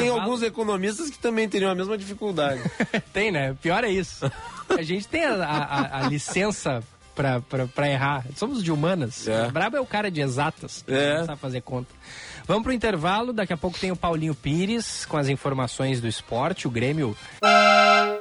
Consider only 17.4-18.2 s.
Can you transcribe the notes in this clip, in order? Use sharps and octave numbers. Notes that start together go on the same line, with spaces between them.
G#3 F5 G5 E6